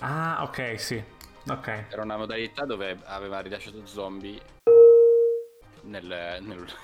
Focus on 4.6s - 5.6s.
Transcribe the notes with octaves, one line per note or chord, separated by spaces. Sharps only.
A#4